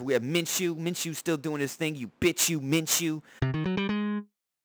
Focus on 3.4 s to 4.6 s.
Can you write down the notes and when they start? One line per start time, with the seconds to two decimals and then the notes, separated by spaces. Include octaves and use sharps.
3.42 C3
3.54 D#3
3.66 F#3
3.77 G3
3.89 G#3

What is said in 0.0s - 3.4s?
We have Minshew. Minshew still doing his thing. You bitch, you Minshew.